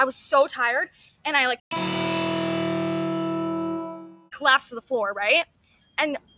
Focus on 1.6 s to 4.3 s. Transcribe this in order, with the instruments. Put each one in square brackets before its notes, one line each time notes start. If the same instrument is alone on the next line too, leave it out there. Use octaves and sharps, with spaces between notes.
[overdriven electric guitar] F#3 E4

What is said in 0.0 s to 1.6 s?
was so tired and I like